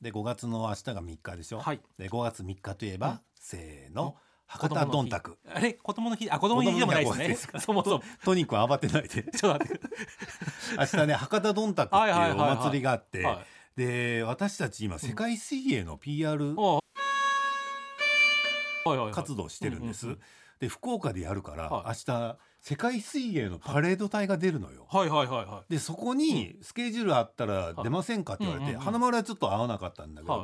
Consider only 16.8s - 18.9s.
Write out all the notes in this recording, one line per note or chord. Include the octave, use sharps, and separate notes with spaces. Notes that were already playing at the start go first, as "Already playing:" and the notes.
C#5
D5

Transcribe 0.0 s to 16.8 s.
で5月の明日が3日でしょ、はい。で5月3日といえば、せーの 博多どんたく。あれ？子供の日、あ、子供の日でもないですね。そもそも。トニー君慌てないで。ちょっと待って。明日ね博多どんたくってはいうお祭りがあって、はい。で私たち今世界水泳の PR